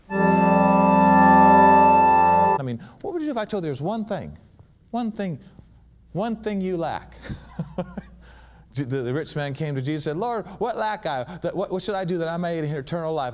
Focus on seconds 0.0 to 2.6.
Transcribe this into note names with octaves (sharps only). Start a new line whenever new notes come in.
F2 G3 A5